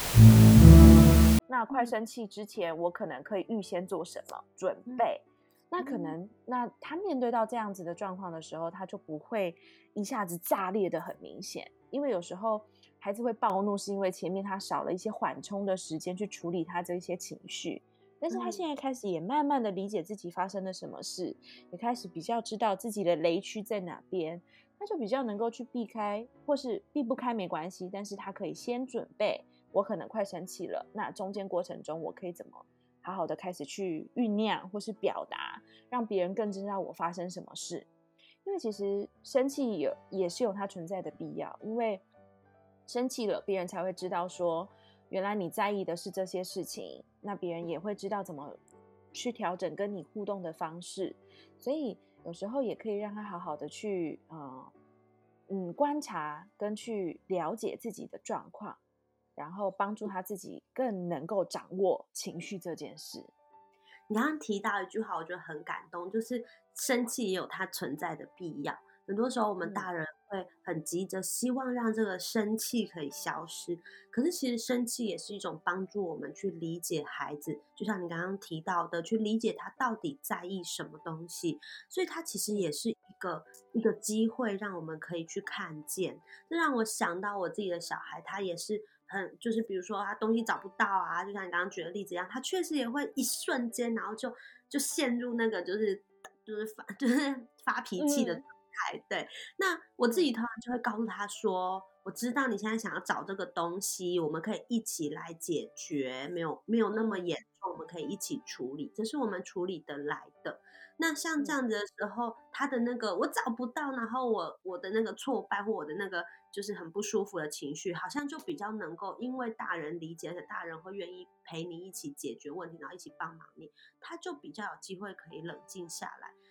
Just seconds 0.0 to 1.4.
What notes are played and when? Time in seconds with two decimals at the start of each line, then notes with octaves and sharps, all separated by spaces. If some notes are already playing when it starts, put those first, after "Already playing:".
0.17 A1 A2
0.63 D2 E3